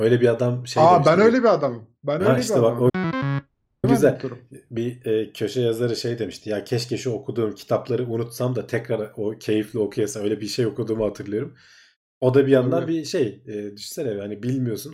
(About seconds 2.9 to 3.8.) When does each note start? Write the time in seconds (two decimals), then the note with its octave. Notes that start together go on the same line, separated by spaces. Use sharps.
2.94 F#3
3.04 E3
3.13 C4
3.22 C#3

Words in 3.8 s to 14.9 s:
o güzel. unuturum. Bir e, köşe yazarı şey demişti. Ya keşke şu okuduğum kitapları unutsam da tekrar o keyifli okuyasam. Öyle bir şey okuduğumu hatırlıyorum. O da bir yandan bir şey. E, düşünsene hani bilmiyorsun.